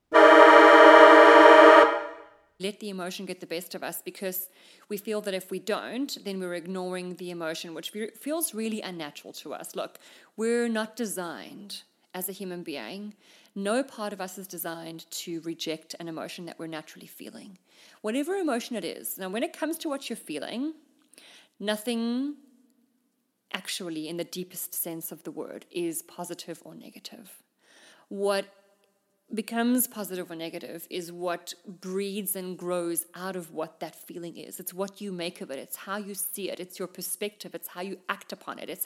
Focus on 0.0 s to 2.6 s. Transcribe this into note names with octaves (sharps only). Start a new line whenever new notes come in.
D#4 E4 G#4 A#4 D5 D#5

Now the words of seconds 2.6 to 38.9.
let the emotion get the best of us because we feel that if we don't, then we're ignoring the emotion, which feels really unnatural to us. Look, we're not designed as a human being, no part of us is designed to reject an emotion that we're naturally feeling. Whatever emotion it is. Now, when it comes to what you're feeling, nothing actually, in the deepest sense of the word, is positive or negative. What becomes positive or negative is what breeds and grows out of what that feeling is. It's what you make of it, it's how you see it, it's your perspective, it's how you act upon it, it's